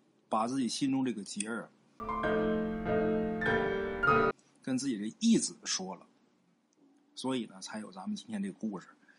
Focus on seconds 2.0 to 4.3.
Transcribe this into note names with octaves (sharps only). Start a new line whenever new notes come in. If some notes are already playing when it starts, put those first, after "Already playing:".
Already playing: A3 D6
C6
F3 A3 D#4 G6
F3 A3 D#4
A6
D3 G3 A#3 G6
F6
D3 G3 A#3 D#6